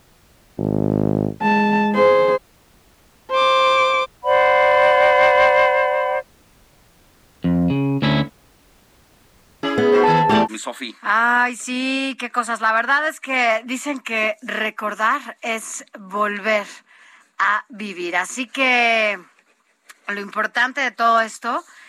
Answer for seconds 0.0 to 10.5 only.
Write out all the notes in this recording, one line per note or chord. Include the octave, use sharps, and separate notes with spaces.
G#1
G#3 A5
G#4 C5
C5 D6
C5 D5 F#5 B5
F2
C#3
D2 C#4 E4
C#4 E4 G#4
B3
D#4 F#4 C5
D#3 G#3 A5
E2 G#3 A3 G4 D5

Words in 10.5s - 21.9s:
Mi Sofi. Ay, sí, qué cosas. La verdad es que dicen que recordar es volver a vivir. Así que lo importante de todo esto